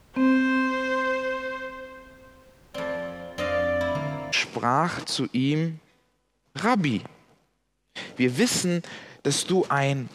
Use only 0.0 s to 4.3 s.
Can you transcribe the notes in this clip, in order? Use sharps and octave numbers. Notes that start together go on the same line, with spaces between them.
C4 C5
F2 C4 D5
F2 C4 D4 D5 D#5 F5
E4
D3 A#3